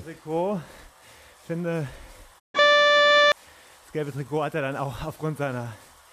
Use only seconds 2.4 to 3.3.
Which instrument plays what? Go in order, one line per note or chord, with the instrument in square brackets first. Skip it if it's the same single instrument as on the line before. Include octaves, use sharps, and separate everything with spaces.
[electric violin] D5